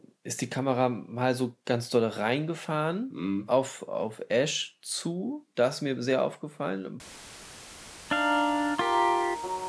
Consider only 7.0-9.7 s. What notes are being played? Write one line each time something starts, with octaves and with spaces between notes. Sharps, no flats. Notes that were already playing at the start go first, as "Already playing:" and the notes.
D4 D#4 E5 F5
F4 G4 A#4 A5
F#3 F#4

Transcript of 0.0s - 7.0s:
ist die Kamera mal so ganz doll reingefahren Mhm. auf, auf Ash zu. Das ist mir sehr aufgefallen.